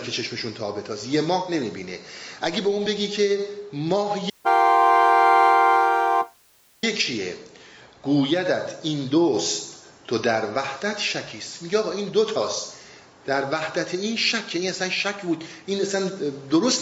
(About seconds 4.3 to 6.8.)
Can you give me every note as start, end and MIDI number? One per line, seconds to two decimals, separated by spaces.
4.45 6.21 65
4.45 6.21 67
4.45 6.21 70
4.45 6.21 77
4.45 6.21 79
4.45 6.21 84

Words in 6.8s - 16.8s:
یکیه گویدت این دوست تو در وحدت شکیست. میگه آقا این دو تاست. در وحدت این شک این اصلا شک بود. این اصلا درست